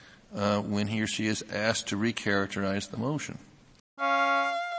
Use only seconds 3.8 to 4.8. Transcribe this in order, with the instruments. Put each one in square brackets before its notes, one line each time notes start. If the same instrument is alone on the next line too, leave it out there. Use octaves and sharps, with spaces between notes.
[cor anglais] C#4 [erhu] F5